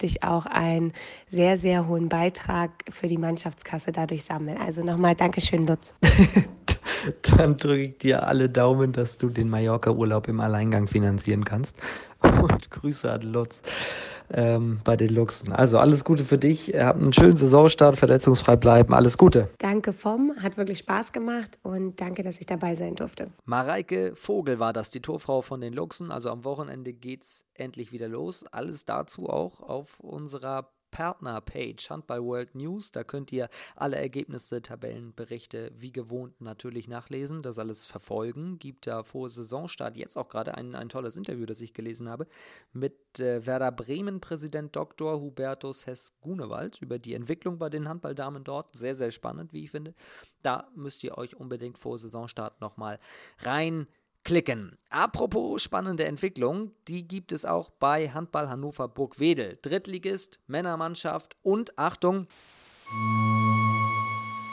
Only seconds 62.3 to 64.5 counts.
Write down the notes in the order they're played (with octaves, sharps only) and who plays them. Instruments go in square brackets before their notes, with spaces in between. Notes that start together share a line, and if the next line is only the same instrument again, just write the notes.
[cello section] A2 [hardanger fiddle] C#6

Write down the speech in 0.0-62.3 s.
ich auch einen sehr, sehr hohen Beitrag für die Mannschaftskasse dadurch sammle. Also nochmal Dankeschön, Lutz. Dann drücke ich dir alle Daumen, dass du den Mallorca-Urlaub im Alleingang finanzieren kannst. Und Grüße an Lutz ähm, bei den Luchsen. Also alles Gute für dich. Habt einen schönen Saisonstart, verletzungsfrei bleiben. Alles Gute. Danke vom, hat wirklich Spaß gemacht und danke, dass ich dabei sein durfte. Mareike Vogel war das, die Torfrau von den Luchsen. Also am Wochenende geht's endlich wieder los. Alles dazu auch auf unserer Partner-Page Handball World News. Da könnt ihr alle Ergebnisse, Tabellen, Berichte wie gewohnt natürlich nachlesen, das alles verfolgen. Gibt da vor Saisonstart jetzt auch gerade ein, ein tolles Interview, das ich gelesen habe, mit äh, Werder Bremen-Präsident Dr. Hubertus Hess-Gunewald über die Entwicklung bei den Handballdamen dort. Sehr, sehr spannend, wie ich finde. Da müsst ihr euch unbedingt vor Saisonstart nochmal rein klicken. Apropos spannende Entwicklung, die gibt es auch bei Handball Hannover Burgwedel. Drittligist, Männermannschaft und Achtung,